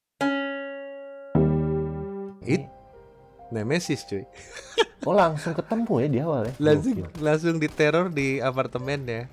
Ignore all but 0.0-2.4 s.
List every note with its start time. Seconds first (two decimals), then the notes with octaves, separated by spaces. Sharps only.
0.21 C#4
1.35 D#2 G3